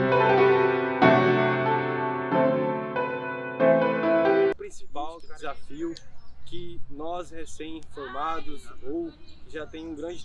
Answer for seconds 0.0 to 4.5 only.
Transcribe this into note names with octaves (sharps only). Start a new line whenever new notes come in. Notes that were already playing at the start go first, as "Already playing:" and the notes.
Already playing: C3 G3 C4 F#4
B4
A4
G4
F#4
C3 F#3 A3 D4 F#4
A4
D3 F#3 A3 C4 A4
B4
E3 A3 C4 C5
B4
E4
G4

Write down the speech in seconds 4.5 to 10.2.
principal desafio que nós recém-formados ou que já tem um grande